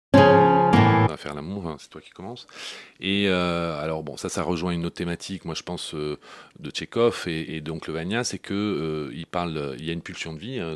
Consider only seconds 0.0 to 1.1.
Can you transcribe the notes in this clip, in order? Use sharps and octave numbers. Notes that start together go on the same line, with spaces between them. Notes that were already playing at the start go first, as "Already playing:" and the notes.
C#3 F3 C#4
A2 E3 A#3